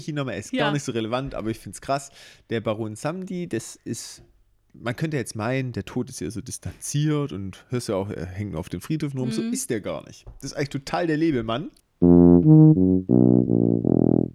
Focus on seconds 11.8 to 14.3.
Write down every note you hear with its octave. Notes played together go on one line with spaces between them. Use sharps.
F2
D#3
F#2
B1
A#1
E1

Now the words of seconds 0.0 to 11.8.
ich ihn nochmal. Er ist Mhm. Ja. gar nicht so relevant, aber ich finde es krass. Der Baron Samdi, das ist, man könnte jetzt meinen, der Tod ist ja so distanziert und hörst ja auch, er hängt auf den Friedhöfen rum. So Mhm. ist der gar nicht. Das ist eigentlich total der Lebemann.